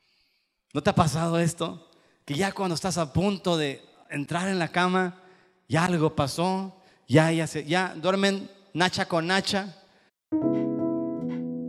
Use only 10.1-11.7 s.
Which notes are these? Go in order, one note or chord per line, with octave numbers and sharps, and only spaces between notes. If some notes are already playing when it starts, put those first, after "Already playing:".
D#4
C#3 G#3 B3 E4
E4
E3 B3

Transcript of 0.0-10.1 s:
¿No te ha pasado esto? Que ya cuando estás a punto de entrar en la cama, ya algo pasó, ya, ya, se, ya duermen nacha con nacha,